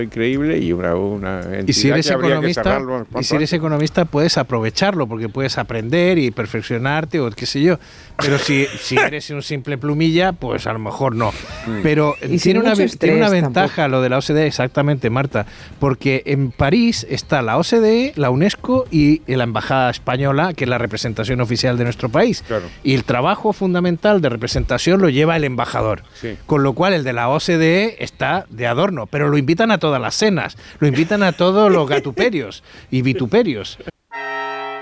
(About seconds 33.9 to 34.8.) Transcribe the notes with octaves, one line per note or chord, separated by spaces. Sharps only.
C#3 E5 G5 A#5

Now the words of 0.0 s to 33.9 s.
increíble y una, una entidad y si eres que economista, y si eres economista puedes aprovecharlo porque puedes aprender y perfeccionar o qué sé yo. Pero si, si eres un simple plumilla, pues a lo mejor no. Mm. Pero tiene una, tiene una ventaja lo de la OCDE, exactamente, Marta, porque en París está la OCDE, la UNESCO y la Embajada Española, que es la representación oficial de nuestro país. Y el trabajo fundamental de representación lo lleva el embajador. Con lo cual el de la OCDE está de adorno, pero lo invitan a todas las cenas, lo invitan a todos los gatuperios y vituperios.